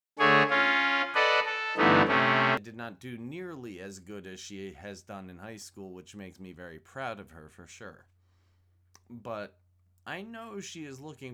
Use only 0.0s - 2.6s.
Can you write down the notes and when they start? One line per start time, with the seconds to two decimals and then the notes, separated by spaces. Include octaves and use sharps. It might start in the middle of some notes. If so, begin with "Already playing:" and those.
0.19 D3 A3 G#4 C#5
0.50 C#4 F4
1.15 A4 B4 D5 D#5 F#5
1.46 A4
1.77 G2 D3 E3 A3 B3 D#4
2.08 C3 A3 C#4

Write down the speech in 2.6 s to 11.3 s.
did not do nearly as good as she has done in high school, which makes me very proud of her for sure. But I know she is looking